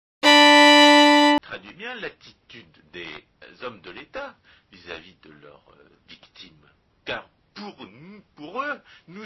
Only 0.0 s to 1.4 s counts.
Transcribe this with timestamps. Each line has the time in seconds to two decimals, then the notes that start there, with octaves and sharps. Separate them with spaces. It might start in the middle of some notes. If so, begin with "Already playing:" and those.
0.23 D4 B5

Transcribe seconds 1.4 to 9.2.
traduit bien l'attitude des hommes de l'État vis-à-vis de leurs victimes. Car pour, pour eux, nous